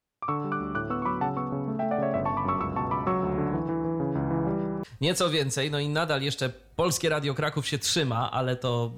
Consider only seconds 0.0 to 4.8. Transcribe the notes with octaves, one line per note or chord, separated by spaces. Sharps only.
D6
D3 C#6 E6
G3
D6 F#6
D2
A2 D6 F#6
B3 C#6 E6
C#6
F#3 B5 D6
C#3 F#5 A5
B3 C#6 E6
C#3
A3
E5 G5
A3
D5 F#5
C#3 C#5 E5
G1 C#5 E5
A5 C#6
G1
B5 D6
F#2 C#6 E6
C#2 C#6 E6
B2 A5 C#6
C#2 B5 D6
F#3 C#6 E6
D2
D3
E3
E3
E3
C#3
C#2
E3
G3